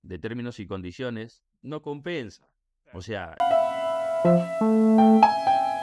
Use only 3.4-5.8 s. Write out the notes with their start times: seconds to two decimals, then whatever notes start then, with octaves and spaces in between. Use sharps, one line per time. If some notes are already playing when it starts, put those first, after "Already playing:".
Already playing: F5 F#5 B5
3.51 E5
4.24 F3 E5
4.61 A3
4.98 G5
5.23 G#5
5.47 G5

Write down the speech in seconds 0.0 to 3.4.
de términos y condiciones, no compensa. O sea,